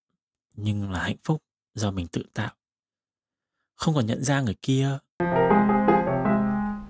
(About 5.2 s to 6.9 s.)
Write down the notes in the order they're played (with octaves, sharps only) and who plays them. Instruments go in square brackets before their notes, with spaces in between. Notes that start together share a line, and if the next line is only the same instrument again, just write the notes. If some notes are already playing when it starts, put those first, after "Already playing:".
Already playing: [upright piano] F3
C3 A#4
G#3 G#4
C4 G#4
F3 G#4
C3 C#5
G#3 E5